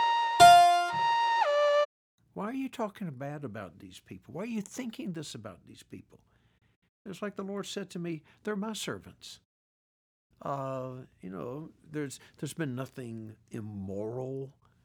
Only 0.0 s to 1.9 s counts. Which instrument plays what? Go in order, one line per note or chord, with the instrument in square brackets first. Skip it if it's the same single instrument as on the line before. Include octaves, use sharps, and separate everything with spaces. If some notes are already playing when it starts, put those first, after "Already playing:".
Already playing: [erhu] A#5
[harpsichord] F4
[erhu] A#5
D5